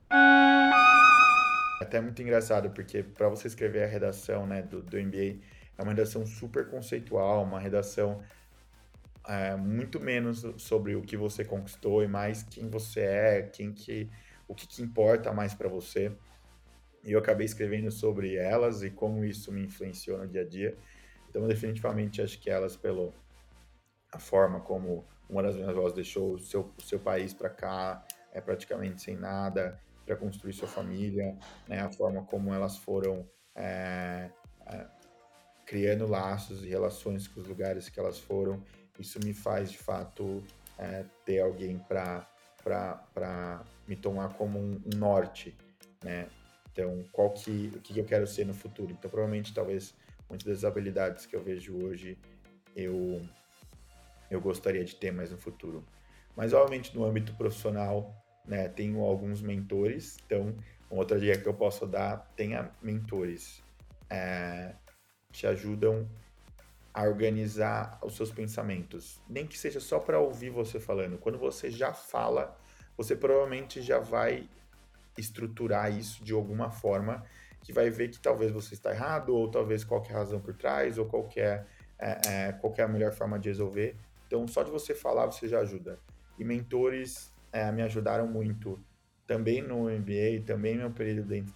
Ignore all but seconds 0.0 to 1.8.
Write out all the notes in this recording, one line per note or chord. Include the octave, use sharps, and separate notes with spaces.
C#4 F#5
D#6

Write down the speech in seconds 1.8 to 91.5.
até muito engraçado, porque para você escrever a redação né, do, do MBA, é uma redação super conceitual, uma redação é, muito menos sobre o que você conquistou e mais quem você é, quem que, o que, que importa mais para você. e eu acabei escrevendo sobre elas e como isso me influenciou no dia a dia. Então, definitivamente, acho que elas, pelo a forma como uma das minhas avós deixou o seu, o seu país para cá, é praticamente sem nada, para construir sua família, né? a forma como elas foram é, é, criando laços e relações com os lugares que elas foram, isso me faz de fato é, ter alguém para me tomar como um, norte, né? Então, qual que, o que eu quero ser no futuro? Então, provavelmente, talvez, muitas das habilidades que eu vejo hoje, eu, eu gostaria de ter mais no futuro. Mas, obviamente, no âmbito profissional, né, tenho alguns mentores. Então, outra dica que eu posso dar, tenha mentores. É, te ajudam a organizar os seus pensamentos. Nem que seja só para ouvir você falando. Quando você já fala, você provavelmente já vai estruturar isso de alguma forma que vai ver que talvez você está errado, ou talvez qualquer razão por trás, ou qualquer, é, é, qualquer a melhor forma de resolver. Então, só de você falar, você já ajuda. E mentores é, me ajudaram muito, também no MBA, também meu período dentro